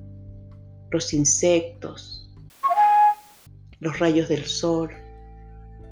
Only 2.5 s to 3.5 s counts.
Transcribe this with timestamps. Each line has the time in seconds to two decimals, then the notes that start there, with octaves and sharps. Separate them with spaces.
2.63 C#6
2.70 F5
2.76 G#5